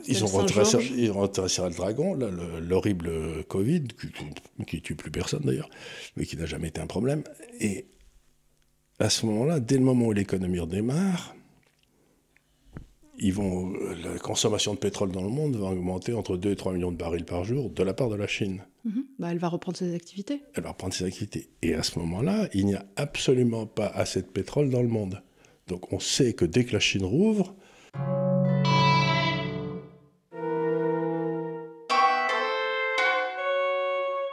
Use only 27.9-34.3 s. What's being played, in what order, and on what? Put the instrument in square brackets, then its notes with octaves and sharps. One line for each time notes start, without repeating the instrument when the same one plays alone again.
[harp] C#3 F3 F#3
A4 B4
[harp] A1 D2 [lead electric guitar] E4
[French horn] E3 [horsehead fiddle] A#4 B4
[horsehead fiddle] A#4
[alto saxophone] B3 [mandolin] E5 G5 C#6
[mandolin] A4 [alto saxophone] C5
[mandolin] F#4
[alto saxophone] C#5